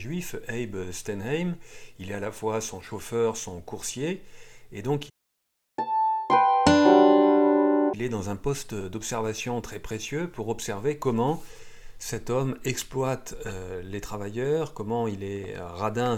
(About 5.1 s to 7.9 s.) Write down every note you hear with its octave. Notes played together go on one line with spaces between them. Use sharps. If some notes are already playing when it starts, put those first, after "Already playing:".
A5
B4 G5 C6
D4
F#3 G3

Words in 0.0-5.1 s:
juif, Abe Stenheim. Il est à la fois son chauffeur, son coursier, et donc